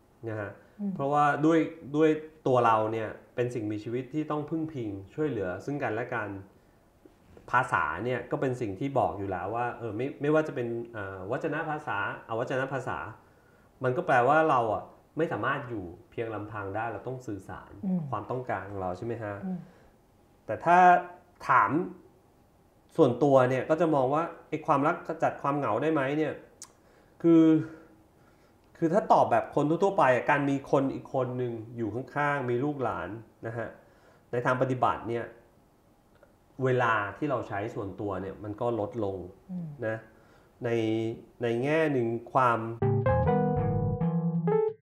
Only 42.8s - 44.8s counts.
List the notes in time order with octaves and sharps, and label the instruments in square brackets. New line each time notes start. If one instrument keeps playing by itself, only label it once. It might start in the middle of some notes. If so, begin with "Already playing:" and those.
[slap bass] A2 C#3 [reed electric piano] G4
[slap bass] E2 G2 A#2 [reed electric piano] C5 G#5
[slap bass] D#3 G3 B3 [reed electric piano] A#4 B4 F#5
[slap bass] G1 A2 E3
E3 F3
[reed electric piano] G#4 A4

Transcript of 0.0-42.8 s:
นะฮะเพราะว่าด้วยด้วยตัวเราเนี่ยเป็นสิ่งมีชีวิตที่ต้องพึ่งพิงช่วยเหลือ ซึ่งกันและกันภาษาเนี่ยก็เป็นสิ่งที่บอกอยู่แล้วว่าเออไม่ไม่ว่าจะเป็นอ่าวัจนภาษาอวัจนภาษามันก็แปลว่าเราอะไม่สามารถอยู่เพียงลำพังได้เราต้องสื่อสารอืมความต้องการของเราใช่ไหมฮะอืมแต่ถ้าถามส่วนตัวเนี่ยก็จะมองว่าไอ้ความรักขจัดความเหงาได้ไหมเนี่ยคือคือถ้าตอบแบบคนทั่วๆไปอะการมีคนอีกคนหนึ่งอยู่ข้างๆ มีลูกหลานนะฮะในทางปฏิบัติเนี่ยเวลาที่เราใช้ส่วนตัวเนี่ยมันก็ลดลงอืมนะในในแง่หนึ่งความ